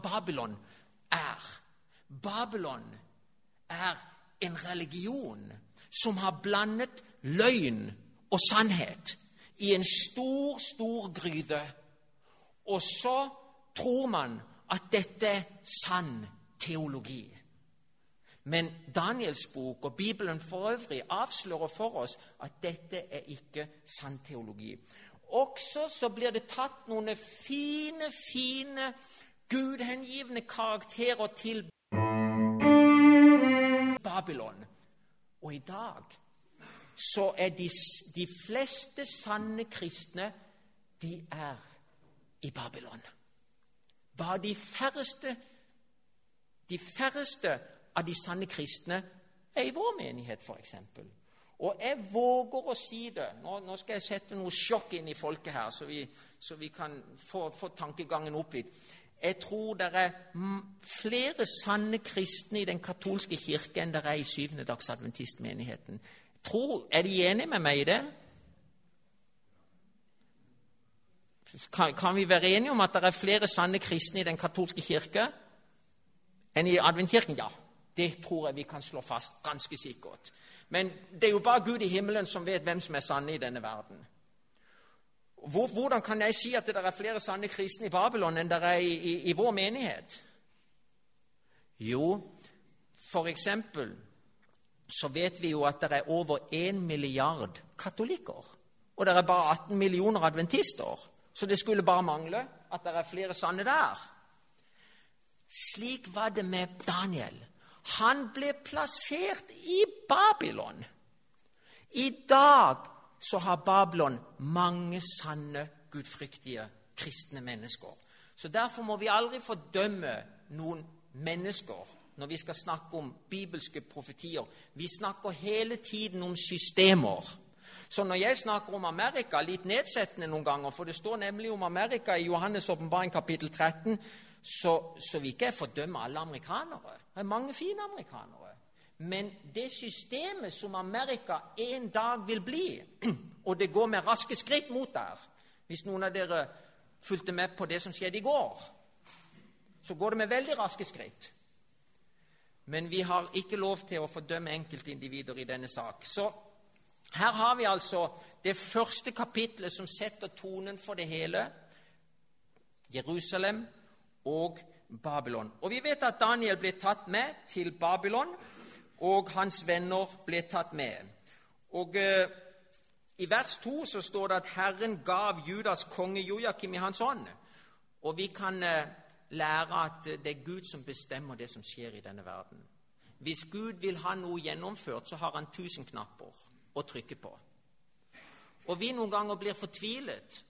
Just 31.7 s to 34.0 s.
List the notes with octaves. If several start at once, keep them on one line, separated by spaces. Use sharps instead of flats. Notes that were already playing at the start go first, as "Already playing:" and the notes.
A2
D4
C4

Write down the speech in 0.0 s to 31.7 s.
Babylon er. Babylon er en religion som har blandet løgn og sannhet i en stor, stor gryte. Og så tror man at dette er sann teologi. Men Daniels bok og Bibelen for øvrig avslører for oss at dette er ikke sann teologi. Også så blir det tatt noen fine, fine, gudhengivende karakterer til